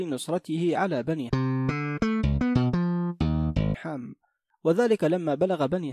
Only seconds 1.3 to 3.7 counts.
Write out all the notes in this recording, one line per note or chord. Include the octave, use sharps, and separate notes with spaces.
C3
D3
A3
C#2
B3
B2
F3
D#2
G#1